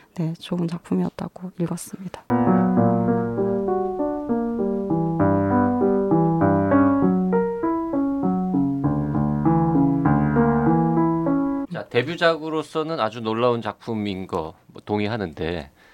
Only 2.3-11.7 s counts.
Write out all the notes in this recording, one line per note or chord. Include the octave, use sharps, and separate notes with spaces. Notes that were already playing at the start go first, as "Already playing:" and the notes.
Already playing: A#2 B3
F#3
A#2
A#3
G3
F#4
D4
A#3
G3
E3
G2
B3
G3
E3
G2
C#4
F#3
A#4
E4
C#4
F#3
C#3
D2
D2
E3
C#3
D2
A#3
E3
E4
C#4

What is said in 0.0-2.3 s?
네 좋은 작품이었다고 읽었습니다.